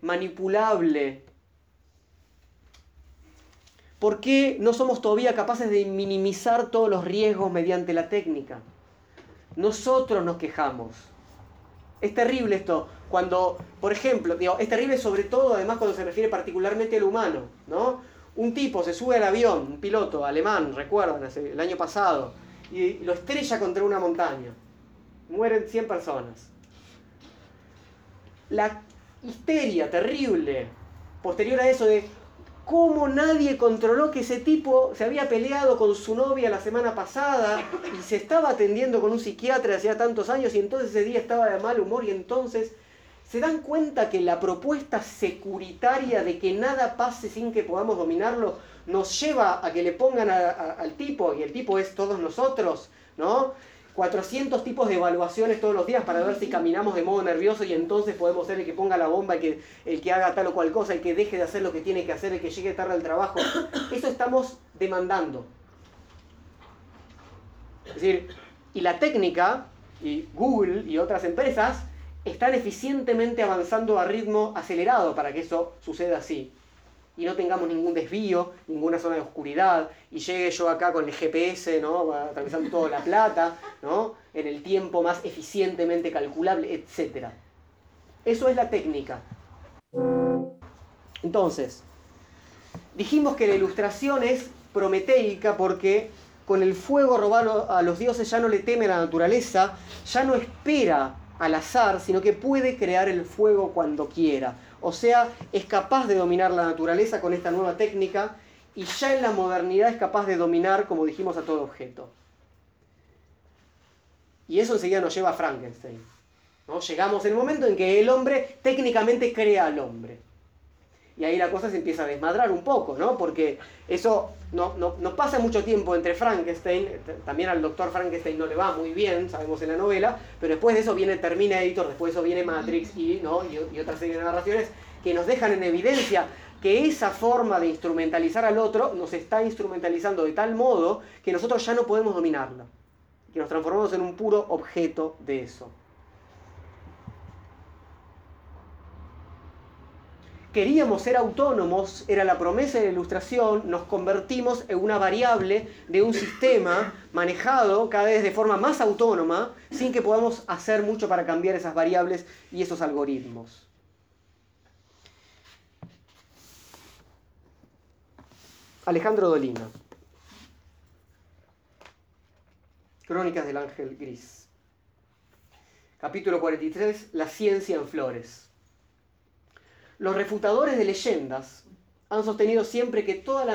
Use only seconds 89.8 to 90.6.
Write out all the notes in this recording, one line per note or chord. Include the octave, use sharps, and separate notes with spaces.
C#3 F3 C4 B4